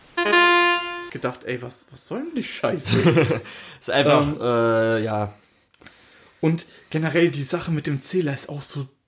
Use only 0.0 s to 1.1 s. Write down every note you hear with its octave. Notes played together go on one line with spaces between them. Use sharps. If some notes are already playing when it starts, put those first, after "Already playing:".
F4
G#3
F4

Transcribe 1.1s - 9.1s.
gedacht, ey, was, was soll denn die Scheiße? Das ist einfach, Ähm, äh, ja. und generell die Sache mit dem Zähler ist auch so